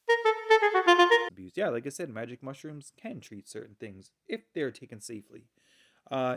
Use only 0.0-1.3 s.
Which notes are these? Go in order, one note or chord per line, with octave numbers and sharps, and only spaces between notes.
A#4
A4
A4
G#4
F#4
F4
F4
A#4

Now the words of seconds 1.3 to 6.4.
abuse. Yeah, like I said, magic mushrooms can treat certain things if they're taken safely. Uh,